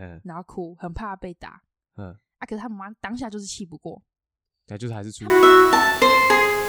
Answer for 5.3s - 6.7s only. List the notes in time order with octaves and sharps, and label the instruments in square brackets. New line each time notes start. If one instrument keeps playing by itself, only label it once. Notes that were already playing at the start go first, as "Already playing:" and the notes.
Already playing: [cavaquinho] E4 [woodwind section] F#4
[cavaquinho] E5
A5
C5
G#4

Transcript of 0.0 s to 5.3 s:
然后哭，很怕被打，嗯，啊，可是他妈妈当下就是气不过。他就是还是出手。